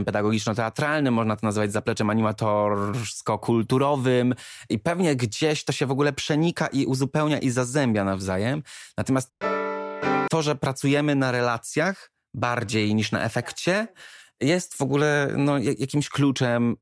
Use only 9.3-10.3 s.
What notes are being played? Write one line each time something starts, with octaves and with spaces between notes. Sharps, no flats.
G3 D4 A4 E5
D3 G3 C4 G4